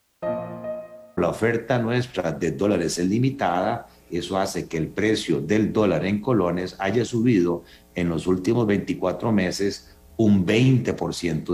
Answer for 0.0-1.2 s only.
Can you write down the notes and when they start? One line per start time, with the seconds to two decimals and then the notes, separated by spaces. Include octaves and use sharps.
0.22 A#2 F3 D#5
0.64 D#5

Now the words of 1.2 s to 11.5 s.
la oferta nuestra de dólares es limitada, eso hace que el precio del dólar en colones haya subido en los últimos 24 meses un 20%